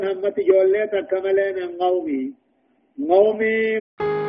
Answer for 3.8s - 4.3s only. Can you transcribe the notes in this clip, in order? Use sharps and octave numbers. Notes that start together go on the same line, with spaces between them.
G#2 D#3 C#4 G#4 A#4